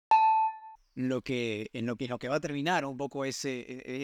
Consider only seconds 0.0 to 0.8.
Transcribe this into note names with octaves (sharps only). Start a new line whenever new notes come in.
A5